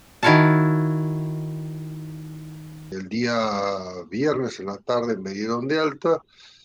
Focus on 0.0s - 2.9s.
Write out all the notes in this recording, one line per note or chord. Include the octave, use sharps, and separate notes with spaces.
D#3 E4 F#4 C#5 F5 A5